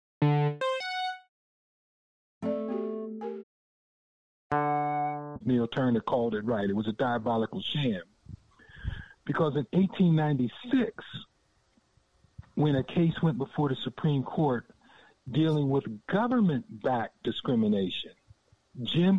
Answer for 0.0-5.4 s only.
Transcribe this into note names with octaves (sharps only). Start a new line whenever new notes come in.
D3
C5
F#5
A3 C4 D5
B3 F#4 G4
G4 A#4 G#5
D3 F#5